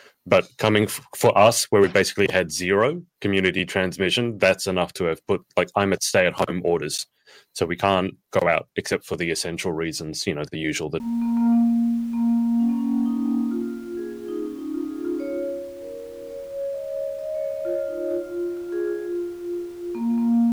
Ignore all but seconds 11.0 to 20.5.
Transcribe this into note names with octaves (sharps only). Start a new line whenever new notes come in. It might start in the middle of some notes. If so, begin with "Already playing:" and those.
Already playing: A#3
A#3
A#3
A#3
A#3
C#4
A#3
C#4
D#4
F4
G#4
G#4
D#4
C#4
D#4
F4
G#4
F4
C#5
A#4
C#5
C#5
D#5
D#5
D#5
C#5
D#5
F4
D#4
F4
F4
G#4
F4
A#3
A#3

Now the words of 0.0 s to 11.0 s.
But coming f- for us, where we basically had zero community transmission, that's enough to have put, like, I'm at stay at home orders. So we can't go out except for the essential reasons, you know, the usual, the